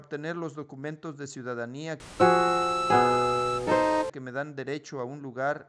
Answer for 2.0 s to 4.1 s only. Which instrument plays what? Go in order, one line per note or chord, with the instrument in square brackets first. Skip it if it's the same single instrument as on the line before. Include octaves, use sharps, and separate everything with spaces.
[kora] F3 F#4 G#4 [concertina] E6
[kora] B2 B3 G#4
[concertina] D#4 [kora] A4 C5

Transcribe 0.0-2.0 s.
obtener los documentos de ciudadanía